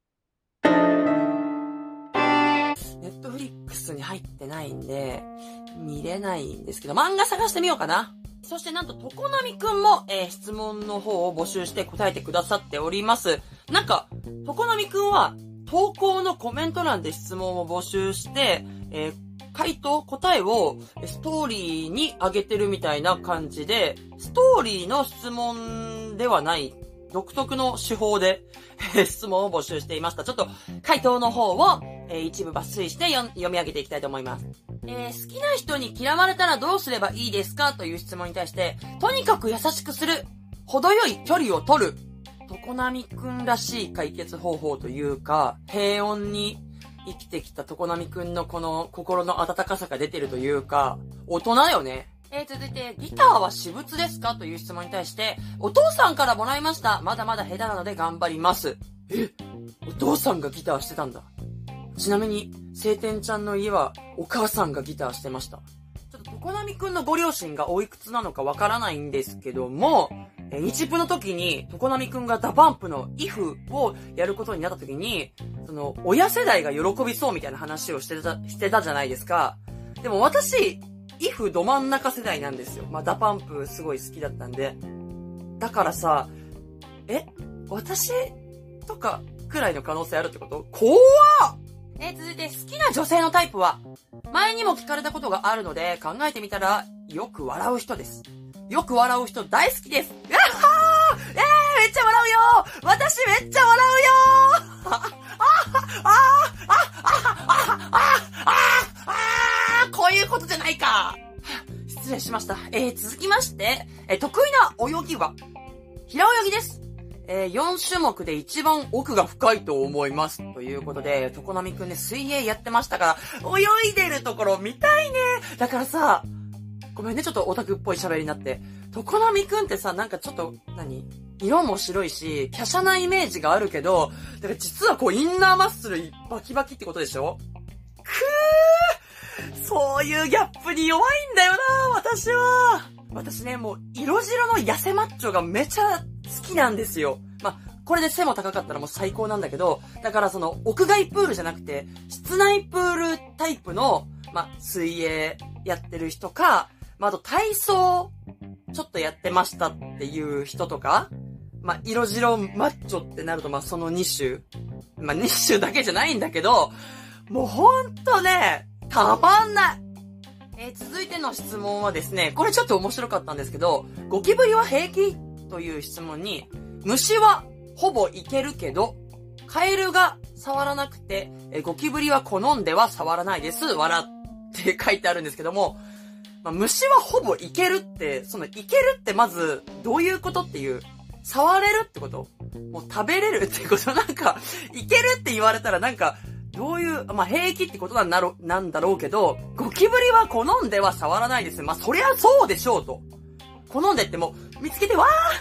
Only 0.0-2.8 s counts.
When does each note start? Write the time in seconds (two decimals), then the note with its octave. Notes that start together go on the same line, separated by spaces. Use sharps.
0.65 F3 A3 D4 D#4 A4 D#5
1.06 D#3 E5
2.15 B2 D4 G4 C6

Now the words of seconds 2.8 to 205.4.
ネットフリックスに入ってないんで、見れないんですけど、漫画探してみようかな。そしてなんと、とこなみくんも、えー質問の方を募集して答えてくださっております。なんか、とこなみくんは、投稿のコメント欄で質問を募集して、えー回答、答えをストーリーに上げてるみたいな感じで、ストーリーの質問ではない、独特の手法でえ質問を募集していました。ちょっと回答の方を、えー一部抜粋して読み上げていきたいと思います。えー好きな人に嫌われたらどうすればいいですか？という質問に対して、とにかく優しくする。程よい距離を取る。常波くんらしい解決方法というか、平穏に生きてきた常波くんのこの心の温かさが出てるというか、大人よね。えー、続いて、ギターは私物ですか？という質問に対して、お父さんからもらいました。まだまだ下手なので頑張ります。えお父さんがギターしてたんだ。ちなみに、晴天ちゃんの家はお母さんがギターしてました。ちょっと、常波くんのご両親がおいくつなのかわからないんですけども、え日プの時に、常波くんが DA PUMP の if をやることになった時に、その、親世代が喜びそうみたいな話をしてた、してたじゃないですか。でも私、if ど真ん中世代なんですよ。まあ、 DA PUMP すごい好きだったんで。だからさ、え私とかくらいの可能性あるってこと？怖っえ続いて好きな女性のタイプは？前にも聞かれたことがあるので考えてみたらよく笑う人です。よく笑う人大好きです。やっはーえー、めっちゃ笑うよ私めっちゃ笑うよーあ、あ、あ、あ、あ、あ、あ、あ、こういうことじゃないか失礼しました。えー、続きまして、えー得意な泳ぎは平泳ぎです。えー、4種目で一番奥が深いと思います。ということで、常波くんね、水泳やってましたから、泳いでるところ見たいね。だからさ、ごめんね、ちょっとオタクっぽい喋りになって。常波くんってさ、なんかちょっと、何？色も白いし、華奢なイメージがあるけど、だから実はこう、インナーマッスルバキバキってことでしょ？くーそういうギャップに弱いんだよな私は。私ね、もう、色白の痩せマッチョがめちゃ好きなんですよ。まあ、これで背も高かったらもう最高なんだけど、だからその、屋外プールじゃなくて、室内プールタイプの、まあ、水泳やってる人か、まあ、あと体操、ちょっとやってましたっていう人とか、まあ、色白マッチョってなると、まあ、その2種。まあ、2種だけじゃないんだけど、もうほんとね、たまんないえー続いての質問はですね、これちょっと面白かったんですけど、ゴキブリは平気？という質問に、虫はほぼいけるけど、カエルが触らなくて、えゴキブリは好んでは触らないです。笑って書いてあるんですけども、まあ、虫はほぼいけるって、そのいけるってまずどういうことっていう、触れるってこと？もう食べれるってこと？なんか、いけるって言われたらなんか、どういう、まあ、平気ってことなんだろう、なんだろうけど、ゴキブリは好んでは触らないです。まあ、そりゃそうでしょうと。好んでっても、見つけて、わー